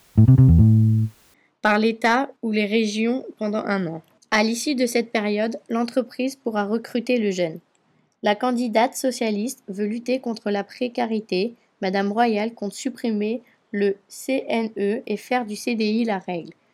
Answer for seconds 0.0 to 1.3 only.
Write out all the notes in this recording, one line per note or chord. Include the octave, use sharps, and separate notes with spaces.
A2
C3
C3
E2
A2